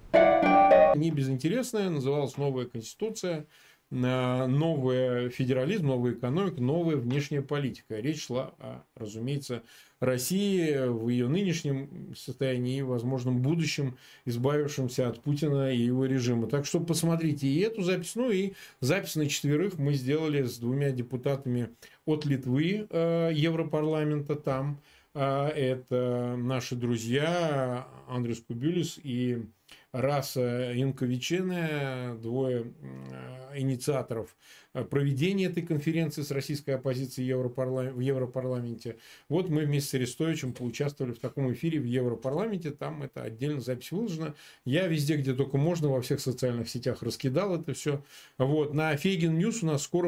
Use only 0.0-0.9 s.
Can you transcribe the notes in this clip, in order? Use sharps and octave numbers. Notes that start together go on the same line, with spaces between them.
E4 D5 F5 F#5
D4 G5
C#5 D#5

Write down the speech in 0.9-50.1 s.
не безинтересная, называлась «Новая конституция» новый федерализм, новая экономика, новая внешняя политика. Речь шла, о, разумеется, России в ее нынешнем состоянии и возможном будущем, избавившемся от Путина и его режима. Так что посмотрите и эту запись, ну и запись на четверых мы сделали с двумя депутатами от Литвы э, Европарламента там. Э, это наши друзья Андрес Кубюлис и Раса Юкнявичене, двое инициаторов проведения этой конференции с российской оппозицией в Европарламенте. Вот мы вместе с Арестовичем поучаствовали в таком эфире в Европарламенте, там это отдельно запись выложена. Я везде, где только можно, во всех социальных сетях раскидал это все. Вот. На Фейгин News у нас скоро